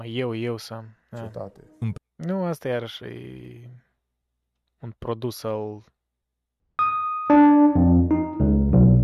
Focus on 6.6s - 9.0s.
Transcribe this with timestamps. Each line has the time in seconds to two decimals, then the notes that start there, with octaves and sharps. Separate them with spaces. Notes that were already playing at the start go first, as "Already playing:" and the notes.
6.79 D#6
7.30 D4
7.75 F2
8.11 D#4
8.40 C#2
8.73 B1